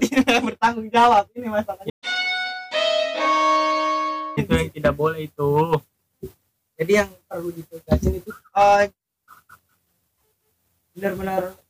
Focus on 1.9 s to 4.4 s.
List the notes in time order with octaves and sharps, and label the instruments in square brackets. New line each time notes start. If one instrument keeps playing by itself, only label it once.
[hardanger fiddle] F#5
D#5 E5
D#4 C#5